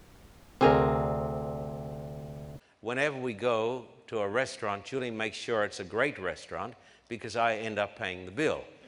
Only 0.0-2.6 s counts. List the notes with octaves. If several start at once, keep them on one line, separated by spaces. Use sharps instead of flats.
D2 C3 C4 G#4 A#4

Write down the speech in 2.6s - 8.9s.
Whenever we go to a restaurant, Julie makes sure it's a great restaurant because I end up paying the bill.